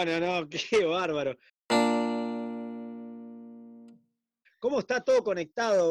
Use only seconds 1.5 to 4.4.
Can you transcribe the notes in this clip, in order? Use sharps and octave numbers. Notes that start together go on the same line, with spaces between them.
A#2 D4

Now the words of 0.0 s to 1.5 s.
no, no, qué bárbaro.